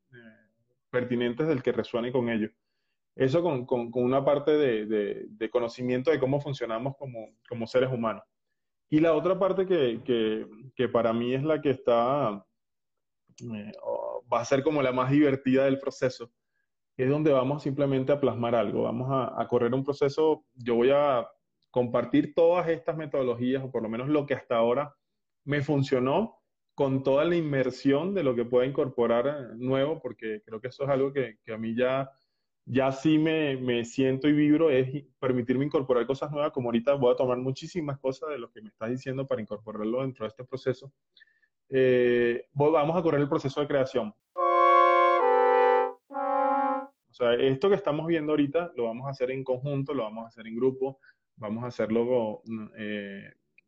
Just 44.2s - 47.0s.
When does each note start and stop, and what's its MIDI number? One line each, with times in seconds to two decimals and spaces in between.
44.37 45.19 65
44.37 45.19 72
44.37 45.19 73
44.37 45.19 84
44.37 45.19 85
45.19 45.86 60
45.19 45.86 67
45.19 45.86 69
45.19 45.86 71
46.13 46.81 60
46.13 46.81 61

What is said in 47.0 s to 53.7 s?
O sea, esto que estamos viendo ahorita lo vamos a hacer en conjunto, lo vamos a hacer en grupo, vamos a hacerlo eh,